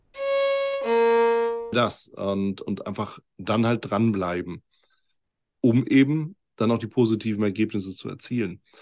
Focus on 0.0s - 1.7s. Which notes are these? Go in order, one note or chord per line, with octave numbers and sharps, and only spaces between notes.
C#5
A#3